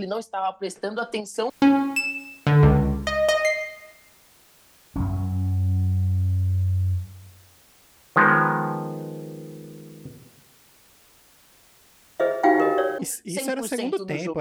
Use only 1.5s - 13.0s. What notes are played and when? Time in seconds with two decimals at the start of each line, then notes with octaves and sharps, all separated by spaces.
1.62 C#4
1.96 E7
2.47 D3
2.63 C#2
3.07 D#5
3.29 D#5
3.45 C7
4.96 F#2 F#3 C#4
8.16 D#3 F3 G#3 B3
12.20 G#4 C5 D#5 E5
12.43 D#4 F#4 G4 F5 G5 G#5
12.58 G4 A#4 D#5
12.78 C#5 D5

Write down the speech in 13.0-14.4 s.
Isso, isso era segundo tempo, jogo.